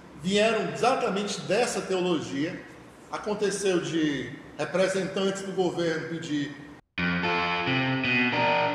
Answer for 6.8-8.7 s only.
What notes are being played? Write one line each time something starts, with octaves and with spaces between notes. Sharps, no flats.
F2
F4 A4
C3
B2
D4 A#4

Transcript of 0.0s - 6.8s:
vieram exatamente dessa teologia, aconteceu de representantes do governo pedir